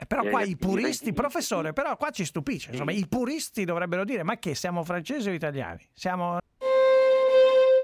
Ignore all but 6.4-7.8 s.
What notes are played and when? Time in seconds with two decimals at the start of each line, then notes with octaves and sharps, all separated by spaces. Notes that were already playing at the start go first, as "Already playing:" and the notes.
6.63 C5
7.30 C5